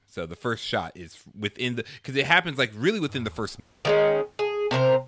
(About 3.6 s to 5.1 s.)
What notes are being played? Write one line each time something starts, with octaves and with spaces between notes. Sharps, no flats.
D#3 G#3 C#4
G#4
C3 A#4 C5 A#5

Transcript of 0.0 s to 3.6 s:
So the first shot is within the because it happens like really within the first